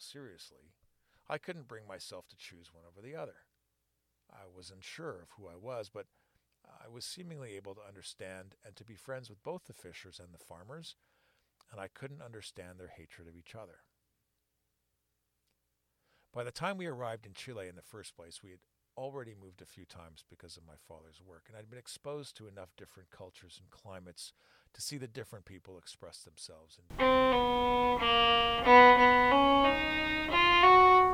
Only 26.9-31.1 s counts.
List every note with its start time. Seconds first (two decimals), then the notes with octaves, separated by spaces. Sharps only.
26.99 C4
27.32 B3
27.98 A#3
28.64 B3
28.98 B3
29.31 C#4
29.64 D#4
30.31 F4
30.63 F#4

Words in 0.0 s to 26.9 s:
seriously, I couldn't bring myself to choose one over the other. I was unsure of who I was, but I was seemingly able to understand and to be friends with both the fishers and the farmers, and I couldn't understand their hatred of each other. By the time we arrived in Chile in the first place, we had already moved a few times because of my father's work, and I'd been exposed to enough different cultures and climates to see the different people express themselves in